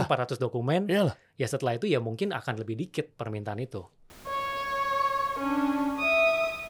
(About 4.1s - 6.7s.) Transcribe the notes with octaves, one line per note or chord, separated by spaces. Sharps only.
C#5
C#4 D4
E5 D#6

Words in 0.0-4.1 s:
mungkin 400 dokumen. Iyalah. Ya setelah itu ya mungkin akan lebih dikit permintaan itu.